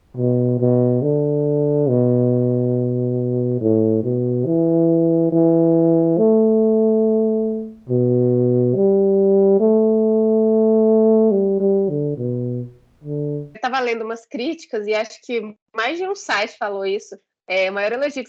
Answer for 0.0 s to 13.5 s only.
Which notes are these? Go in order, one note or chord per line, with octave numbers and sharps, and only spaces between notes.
B2
B2
D3
B2
A2
B2
E3
E3
A3
B2
G3
A3
G3
G3
D3
B2
D3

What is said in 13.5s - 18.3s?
estava lendo umas críticas e acho que mais de um site falou isso. É, o maior elogio que